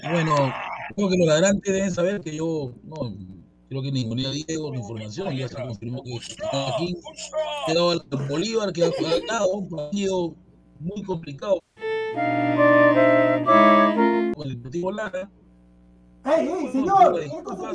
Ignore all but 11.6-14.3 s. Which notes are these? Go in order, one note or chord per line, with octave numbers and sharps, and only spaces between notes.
A4
B2 D4 D#4 F5
D5 C6
C5 E5
G#3 D#4 E4 C#5 E5 D6
A3 C#4 F4 A#4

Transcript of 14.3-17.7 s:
con el Deportivo Lara. ¡Ey, ey, señor! Esto